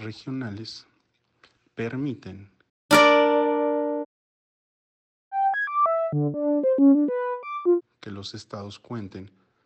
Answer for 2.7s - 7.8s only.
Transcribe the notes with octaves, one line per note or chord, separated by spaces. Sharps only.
D4 A#4 D5
G5
G#6
D6
E5
D3
D4
C5
C#4
D4
B4
D6
F4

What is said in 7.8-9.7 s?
que los estados cuenten